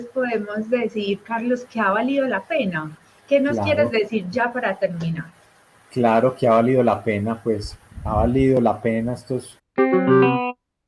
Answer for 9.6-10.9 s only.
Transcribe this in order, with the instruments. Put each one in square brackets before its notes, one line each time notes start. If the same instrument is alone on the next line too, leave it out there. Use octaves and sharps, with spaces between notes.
[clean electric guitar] C4 [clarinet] G4
[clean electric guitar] F#3 [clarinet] F#4
[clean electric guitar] C3 [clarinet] G4
[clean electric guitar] B3